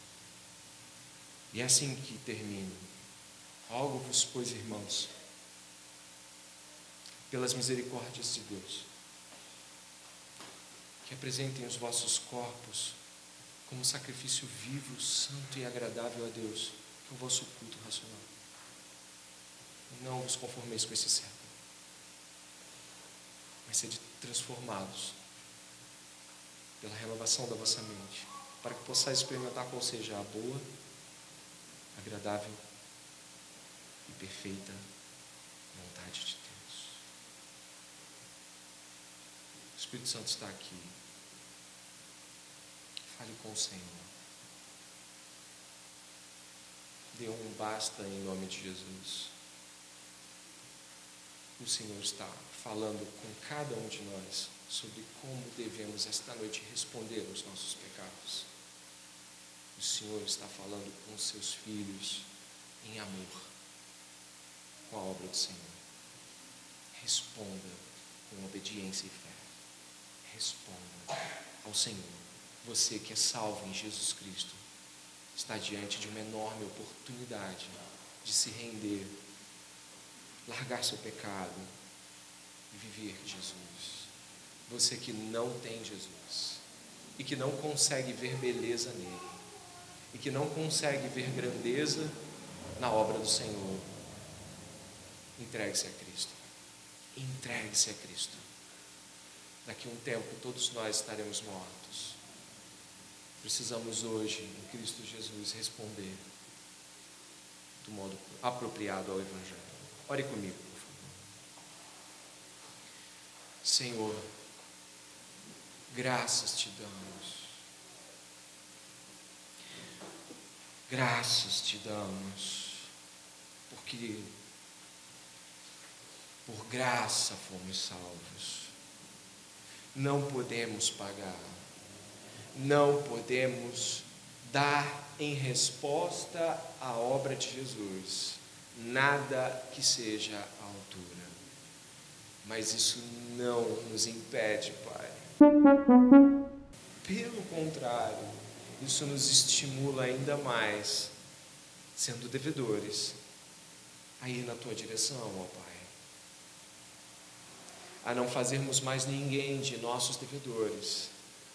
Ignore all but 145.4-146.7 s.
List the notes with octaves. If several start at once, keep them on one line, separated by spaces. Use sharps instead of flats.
D4
C#4
B3
C#4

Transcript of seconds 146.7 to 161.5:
Pelo contrário, isso nos estimula ainda mais sendo devedores, a ir na tua direção, ó Pai. A não fazermos mais ninguém de nossos devedores,